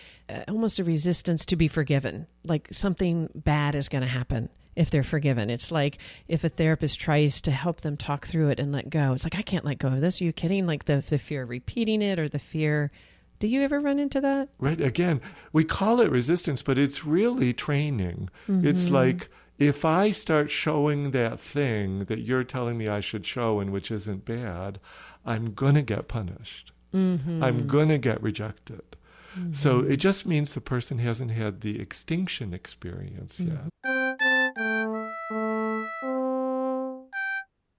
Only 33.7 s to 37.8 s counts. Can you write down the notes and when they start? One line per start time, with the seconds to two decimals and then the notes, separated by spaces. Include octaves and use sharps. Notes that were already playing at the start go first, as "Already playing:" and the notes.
33.85 C4 G5
34.20 C4 A5
34.57 A3 G5
34.94 E5
35.31 A3
36.04 C4
37.13 G5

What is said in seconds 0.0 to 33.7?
uh, almost a resistance to be forgiven. Like something bad is going to happen if they're forgiven. It's like if a therapist tries to help them talk through it and let go. It's like I can't let go of this. Are you kidding? Like the the fear of repeating it or the fear. Do you ever run into that? Right. Again, we call it resistance, but it's really training. It's like if I start showing that thing that you're telling me I should show and which isn't bad, I'm going to get punished. Mm-hmm. I'm going to get rejected. Mm-hmm. So it just means the person hasn't had the extinction experience mm-hmm.